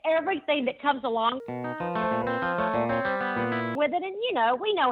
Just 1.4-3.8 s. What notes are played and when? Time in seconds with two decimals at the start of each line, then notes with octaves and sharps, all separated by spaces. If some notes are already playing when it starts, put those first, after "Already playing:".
Already playing: A#4
1.48 B2
1.64 D#4
1.80 F3 B4
1.95 A3
2.01 C5
2.11 A#2
2.22 B4
2.27 C4
2.42 F3 C5
2.58 A3 C#5
2.74 A#2 D5
2.89 C4 C#5
3.05 G3 C5
3.21 B3
3.36 A#2 B4
3.52 E4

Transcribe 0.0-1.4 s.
everything that comes along